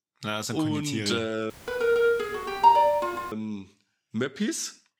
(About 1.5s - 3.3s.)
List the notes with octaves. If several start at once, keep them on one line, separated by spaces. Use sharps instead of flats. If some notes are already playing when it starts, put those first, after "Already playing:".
B4
A#4
A#4
G#4
F#4
G4
A#5
D5
F4
F4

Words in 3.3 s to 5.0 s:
ähm, Möppis?